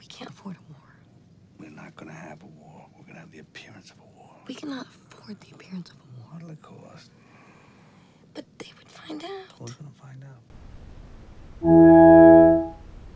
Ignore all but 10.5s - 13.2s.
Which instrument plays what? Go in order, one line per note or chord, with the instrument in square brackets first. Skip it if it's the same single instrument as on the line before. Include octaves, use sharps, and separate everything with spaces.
[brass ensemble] E2 E4 G#5